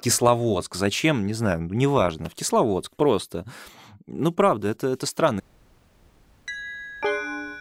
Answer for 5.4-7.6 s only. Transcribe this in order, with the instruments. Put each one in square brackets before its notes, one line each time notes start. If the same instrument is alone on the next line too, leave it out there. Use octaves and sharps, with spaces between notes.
[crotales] G#6 [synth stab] B6
[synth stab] D4 G#4 C6 [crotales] F#6 D7